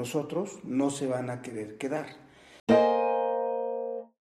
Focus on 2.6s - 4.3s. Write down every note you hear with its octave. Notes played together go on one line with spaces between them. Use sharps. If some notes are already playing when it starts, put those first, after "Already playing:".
A#3 C5 D#5 G5 G#5